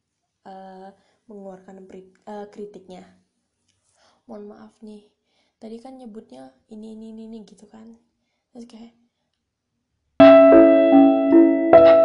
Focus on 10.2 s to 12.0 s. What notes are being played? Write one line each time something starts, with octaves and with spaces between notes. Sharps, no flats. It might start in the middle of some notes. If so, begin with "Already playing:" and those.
Already playing: C#4 E5
E4 A4 C#5
C#4
E4 A4 C#5
B4 E5